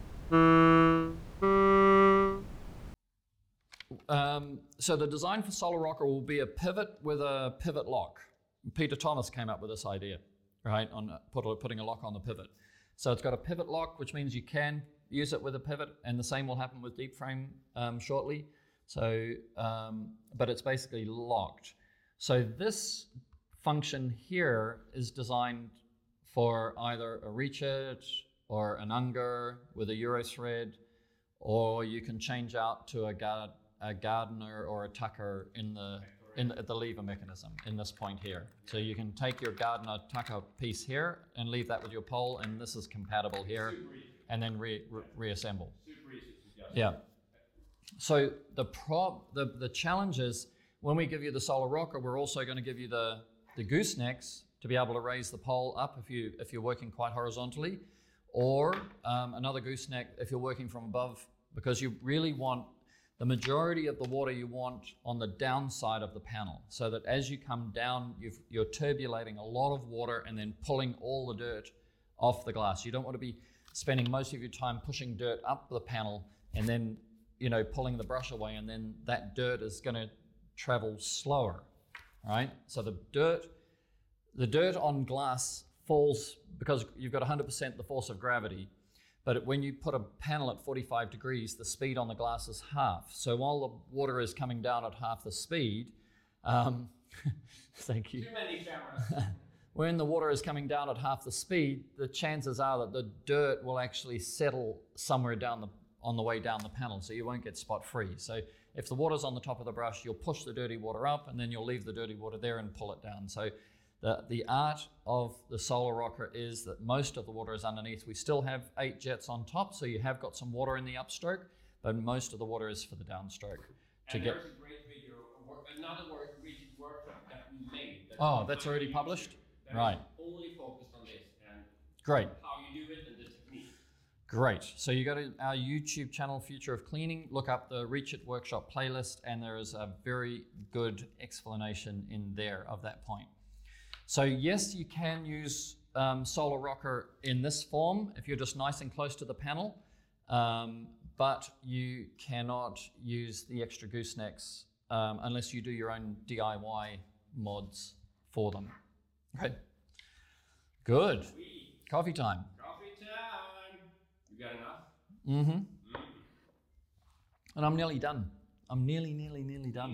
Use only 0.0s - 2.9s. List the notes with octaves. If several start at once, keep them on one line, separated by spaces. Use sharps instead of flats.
E3
G3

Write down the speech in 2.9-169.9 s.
um, so the design for Solar Rocker will be a pivot with a pivot lock. Peter Thomas came up with this idea, right? On uh, put, putting a lock on the pivot. So it's got a pivot lock, which means you can use it with a pivot, and the same will happen with deep frame um, shortly. So, um, but it's basically locked. So this function here is designed for either a it or an Unger with a Euro thread, or you can change out to a, guard, a Gardiner or a Tucker in the in the, the lever mechanism in this point here. So you can take your Gardiner Tucker piece here and leave that with your pole, and this is compatible here, and then re, re, reassemble. Super easy to. Yeah. So the prob the, the challenge is when we give you the solar rocker, we're also going to give you the, the goosenecks to be able to raise the pole up if you if you're working quite horizontally, or um, another gooseneck if you're working from above, because you really want the majority of the water you want on the downside of the panel, so that as you come down, you've, you're turbulating a lot of water and then pulling all the dirt off the glass. You don't want to be spending most of your time pushing dirt up the panel and then you know pulling the brush away, and then that dirt is going to travel slower, right? So the dirt, the dirt on glass falls because you've got 100% the force of gravity. But when you put a panel at 45 degrees, the speed on the glass is half. So while the water is coming down at half the speed, um, thank you. Too many cameras. When the water is coming down at half the speed, the chances are that the dirt will actually settle somewhere down the on the way down the panel, so you won't get spot free. So if the water's on the top of the brush, you'll push the dirty water up, and then you'll leave the dirty water there and pull it down. So the, the art of the solar rocker is that most of the water is underneath. We still have eight jets on top, so you have got some water in the upstroke, but most of the water is for the downstroke. To and get there's a great video, work, another work, Reach It workshop that we made. Oh, that's already published? that is Right. only focused on this and great. how you do it and the technique. Great. So you go to our YouTube channel, Future of Cleaning, look up the Reach It Workshop playlist, and there is a very good explanation in there of that point. So yes, you can use um, Solar Rocker in this form if you're just nice and close to the panel, um, but you cannot use the extra goosenecks um, unless you do your own DIY mods for them. Right. Good. We, Coffee time. coffee time. You got enough? Mm-hmm. And I'm nearly done. I'm nearly, nearly, nearly done.